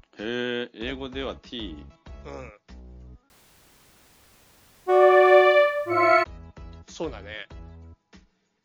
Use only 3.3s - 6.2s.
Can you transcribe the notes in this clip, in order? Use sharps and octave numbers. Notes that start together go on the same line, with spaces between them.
F#4 D5
A2 F4 E5 C#7